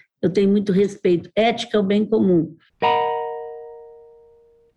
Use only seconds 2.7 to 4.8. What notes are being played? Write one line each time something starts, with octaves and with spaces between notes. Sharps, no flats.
A#4 D#5 F#5 A#5 B5